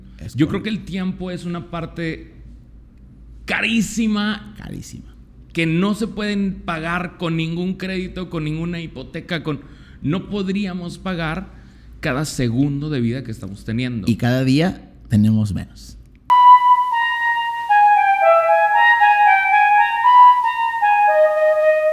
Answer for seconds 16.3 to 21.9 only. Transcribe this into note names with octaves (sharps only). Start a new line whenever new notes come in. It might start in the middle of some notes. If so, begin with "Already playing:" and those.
Already playing: B5
A#5
G#5
G5
E5
G#5
A#5
G#5
G5
G#5
A#5
B5
A#5
G#5
D#5
D#5
D#5